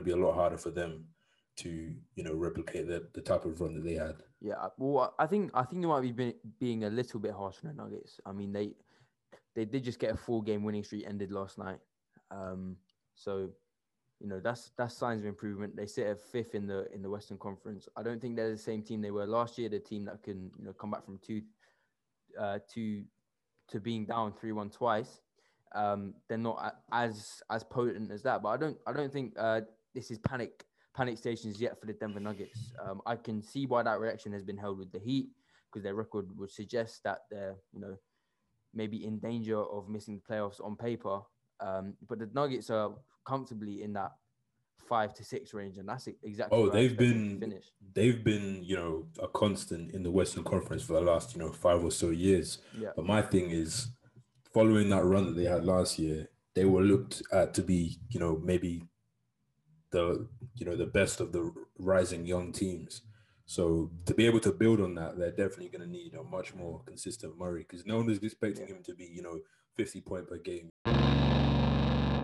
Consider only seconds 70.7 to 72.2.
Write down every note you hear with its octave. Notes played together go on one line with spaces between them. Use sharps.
C#2 A#2